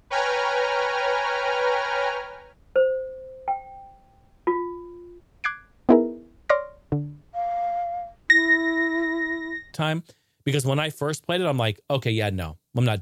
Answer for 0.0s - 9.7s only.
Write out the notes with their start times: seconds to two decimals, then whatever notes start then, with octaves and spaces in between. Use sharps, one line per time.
0.10 B4 C#5 G5 G#5 A#5 F6
2.76 C5
3.48 G5
4.47 F4
5.44 D6 F#6 G#6 C7 D7
5.89 B3 D#4 E4 G#4 A#4
6.49 C#5 D5 C6 D6 F6 A#6
6.92 D3
7.33 F5
8.30 E4 A#6